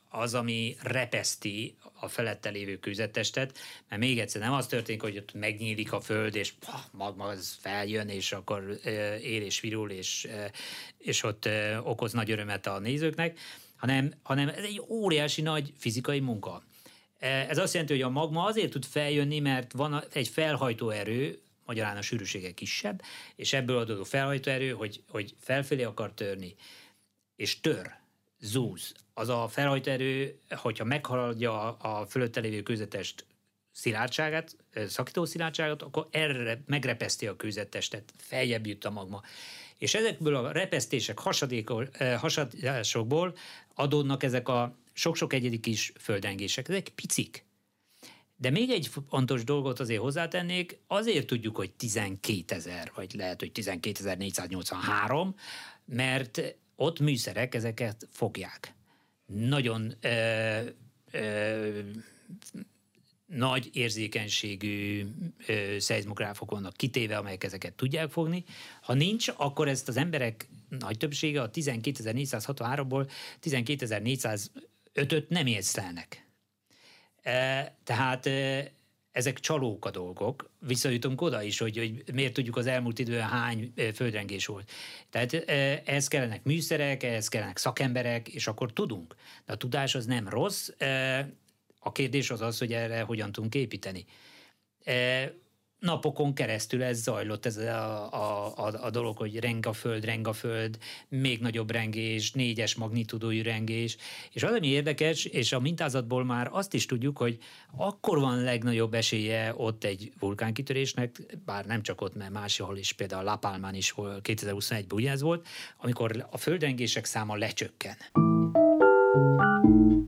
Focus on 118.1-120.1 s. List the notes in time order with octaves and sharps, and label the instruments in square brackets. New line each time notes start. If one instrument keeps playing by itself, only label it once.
[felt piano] A2 E3 D6
[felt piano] D#4 [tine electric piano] E5
[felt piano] G4 [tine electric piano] B4 A5 F6
[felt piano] C#3
[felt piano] G#3 G5 [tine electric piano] D6 F6 F#6
[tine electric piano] G1 D#4 [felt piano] A2